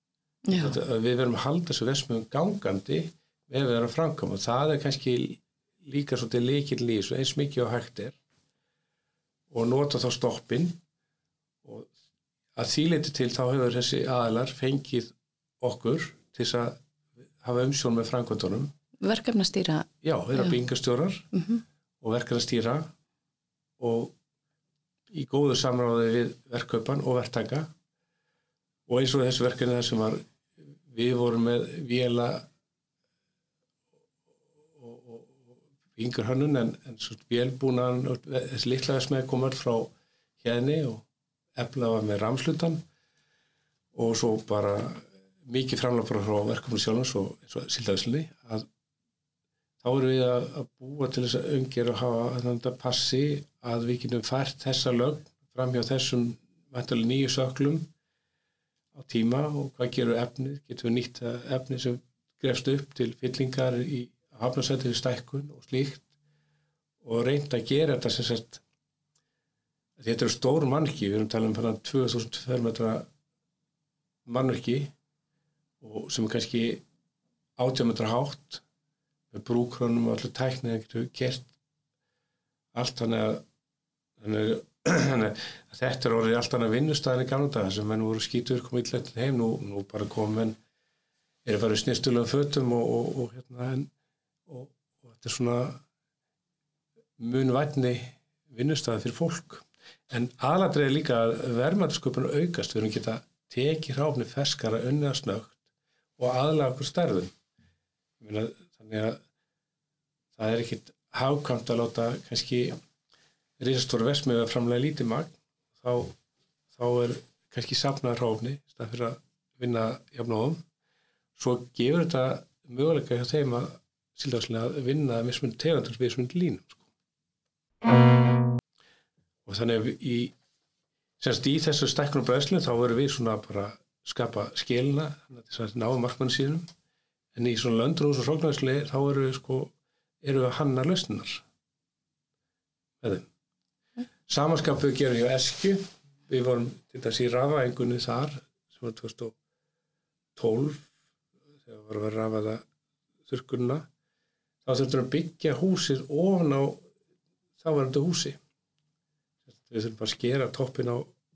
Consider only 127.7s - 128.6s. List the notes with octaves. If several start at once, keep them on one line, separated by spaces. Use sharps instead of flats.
B2 A#3